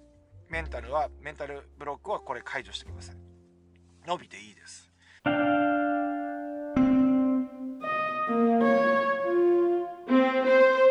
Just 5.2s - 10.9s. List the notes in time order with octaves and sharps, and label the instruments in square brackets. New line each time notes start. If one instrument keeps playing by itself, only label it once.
[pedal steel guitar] D4 F5 G5
[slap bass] C4
[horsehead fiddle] D#5
A#3
C#5
F4
[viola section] C4
C5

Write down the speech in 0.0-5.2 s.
メンタルは、メンタルブロックはこれ解除してください。伸びていいです。